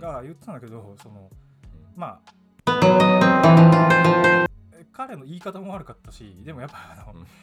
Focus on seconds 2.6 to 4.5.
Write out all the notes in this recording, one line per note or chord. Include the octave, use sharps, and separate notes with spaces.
B3
F#3
D#5
C4
E3
F3
F4
C5
F3
C5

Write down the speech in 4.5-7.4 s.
え彼の言い方も悪かったしでもやっぱあの、うん。